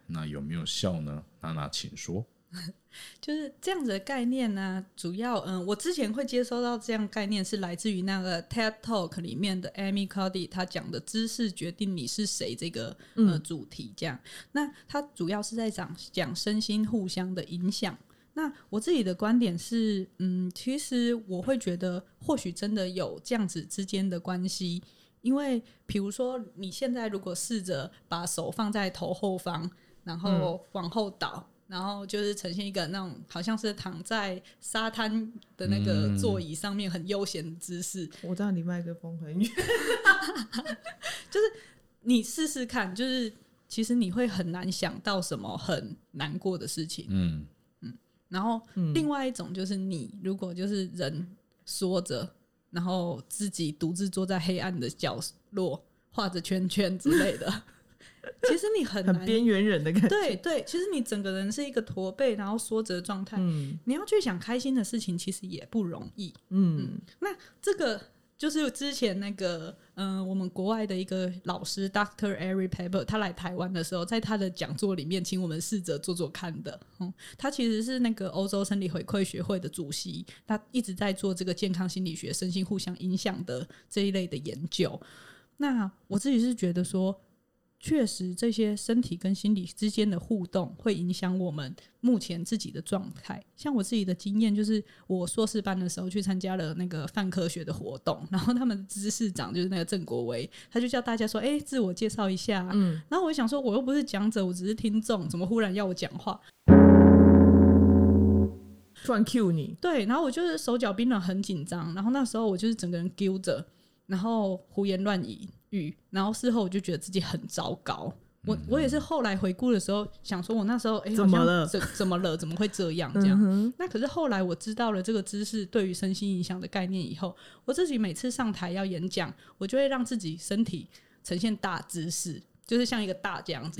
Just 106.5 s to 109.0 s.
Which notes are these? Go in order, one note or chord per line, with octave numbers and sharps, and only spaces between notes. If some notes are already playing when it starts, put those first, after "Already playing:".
F2 G#3 C#4